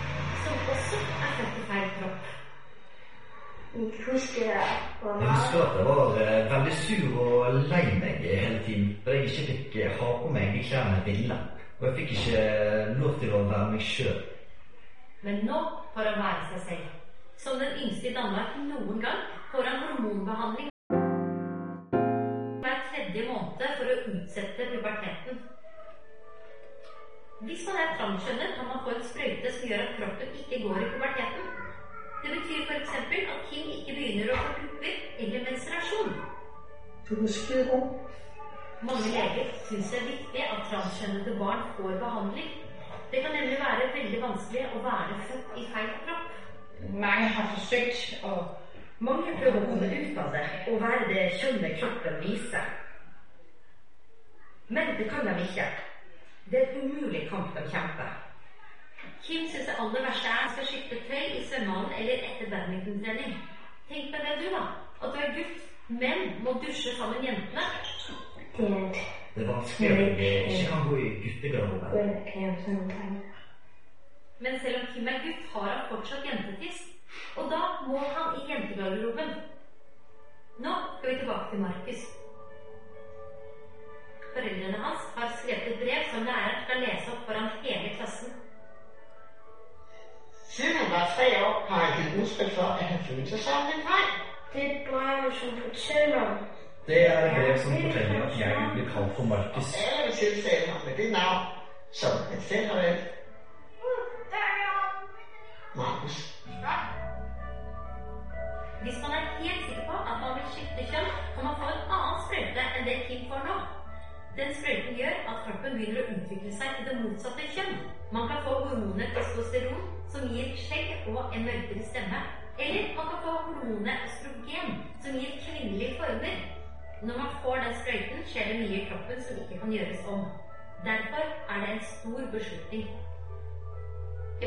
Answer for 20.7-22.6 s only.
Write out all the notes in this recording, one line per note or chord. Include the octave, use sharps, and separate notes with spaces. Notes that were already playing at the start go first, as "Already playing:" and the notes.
G2 F3 C4 G4
A#2 G#3 C4 F4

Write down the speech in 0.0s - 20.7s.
som også er født i feil kropp. Jeg husker at jeg var eh, veldig sur og lei meg hele tiden da jeg ikke fikk eh, ha på meg de klærne jeg ville. Og jeg fikk ikke eh, lov til å være meg sjøl. Men nå får han være seg selv. Som den yngste i Danmark noen gang får han hormonbehandling